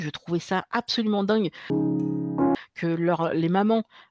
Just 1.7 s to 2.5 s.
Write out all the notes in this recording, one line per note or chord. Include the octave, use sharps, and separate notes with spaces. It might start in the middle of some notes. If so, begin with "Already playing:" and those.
Already playing: C#3 F3 G#3 D#4
C#4 F4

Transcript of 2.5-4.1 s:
que les mamans